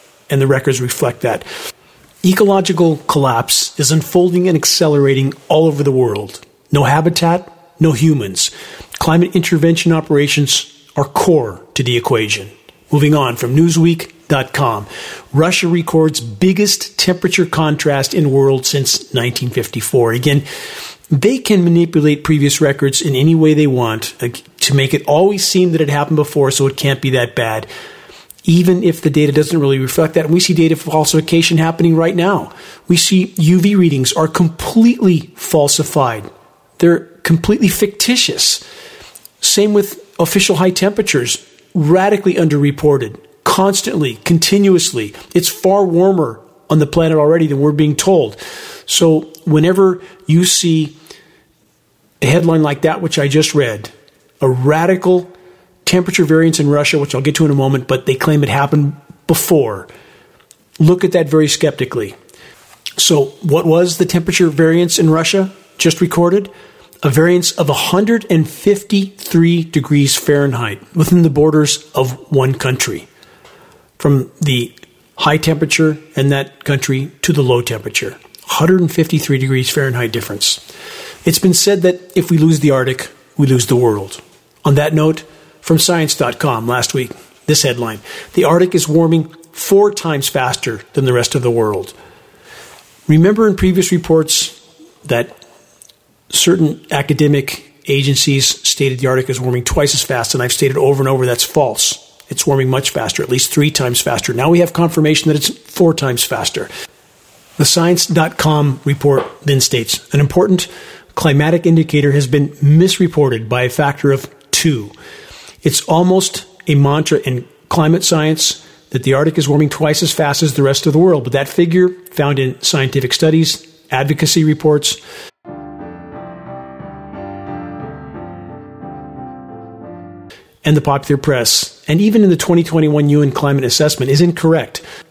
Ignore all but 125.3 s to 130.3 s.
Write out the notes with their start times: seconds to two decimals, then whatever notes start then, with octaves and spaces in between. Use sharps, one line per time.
125.45 D2 D3 G3 D4 F4
125.79 F2 D3 A3 D4
126.12 C2 C3 F3 C4
126.46 C2 C3 G3
126.80 D2 D3 G3
127.13 G2 G3 D4 F4
127.46 F2 C3 G3 D4 F4
127.80 D2 C3 A3
128.14 G2 F3 C4 F4
128.48 C3 A3 D4
128.81 D2 D3 G3 C4 F4
129.15 C3 G3 C4 F4
129.48 A2 A3 C4 F4
129.81 G2 F3 D4 F4